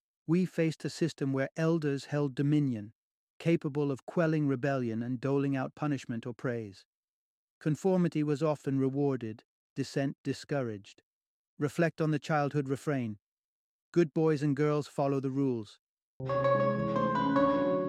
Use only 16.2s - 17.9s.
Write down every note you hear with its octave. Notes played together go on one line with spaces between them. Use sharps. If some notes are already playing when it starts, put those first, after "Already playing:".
Already playing: C3
C#5
C3
C#5
G#3
C#5
E3
A3 C5
C#4 B4
D3 C#5
F#3